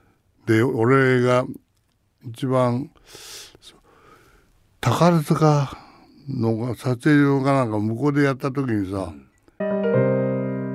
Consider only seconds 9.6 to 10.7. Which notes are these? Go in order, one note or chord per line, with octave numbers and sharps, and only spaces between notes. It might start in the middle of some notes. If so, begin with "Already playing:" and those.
Already playing: G3 D#5
G3
A#4
C3 C5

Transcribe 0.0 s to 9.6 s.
で俺が一番宝塚の撮影所かなんか向こうでやった時にさ、うん、